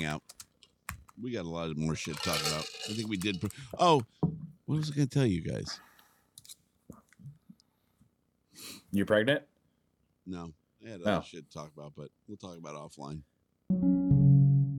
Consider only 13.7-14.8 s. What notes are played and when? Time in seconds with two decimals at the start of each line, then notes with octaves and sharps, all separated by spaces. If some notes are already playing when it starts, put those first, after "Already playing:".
Already playing: F#3
13.83 C#4
14.11 C#3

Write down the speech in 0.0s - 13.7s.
out. We got a lot of more shit to talk about. I think we did. Pre- oh, what was I going to tell you guys? You're pregnant? No, I had Oh. other shit to talk about, but we'll talk about it offline.